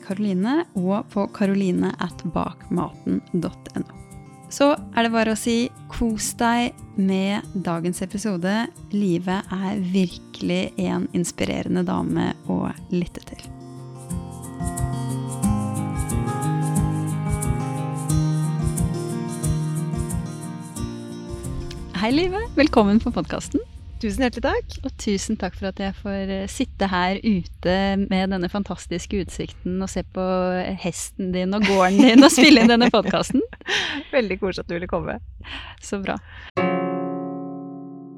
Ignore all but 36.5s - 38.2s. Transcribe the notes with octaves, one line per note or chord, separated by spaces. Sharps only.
C#3 F3 F#3